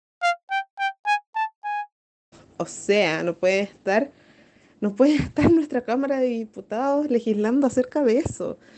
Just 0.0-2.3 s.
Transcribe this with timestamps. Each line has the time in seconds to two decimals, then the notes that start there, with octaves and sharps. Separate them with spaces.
0.22 F5
0.51 G5
0.79 G5
1.06 G#5
1.35 A5
1.64 G#5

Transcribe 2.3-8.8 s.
o sea, no puede estar, no puede estar nuestra Cámara de Diputados legislando acerca de eso.